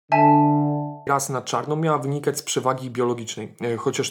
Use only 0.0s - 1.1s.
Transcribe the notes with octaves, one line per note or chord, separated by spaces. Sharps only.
D3 E5 G#5 A5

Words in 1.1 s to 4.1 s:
rasy nad czarną miała wynikać z przewagi biologicznej. E, chociaż